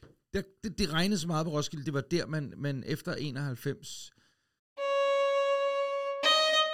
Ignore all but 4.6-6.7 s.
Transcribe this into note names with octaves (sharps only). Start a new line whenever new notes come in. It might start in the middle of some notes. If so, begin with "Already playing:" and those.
C#5
D#5